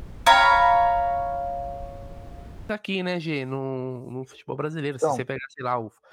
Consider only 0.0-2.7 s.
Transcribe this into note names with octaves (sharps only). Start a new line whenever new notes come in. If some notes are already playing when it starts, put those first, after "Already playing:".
C#5 F5 A#5 B5